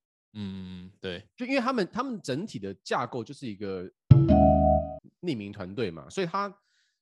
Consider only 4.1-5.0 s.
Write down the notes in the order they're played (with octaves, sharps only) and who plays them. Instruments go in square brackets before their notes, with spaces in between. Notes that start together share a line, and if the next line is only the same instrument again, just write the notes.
[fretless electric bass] A#2 C#3 [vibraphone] E4
[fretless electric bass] D#2 G#3 C#4 [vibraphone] D#5 E5 F#5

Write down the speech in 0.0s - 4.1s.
嗯，对，就因为他们他们整体的架构就是一个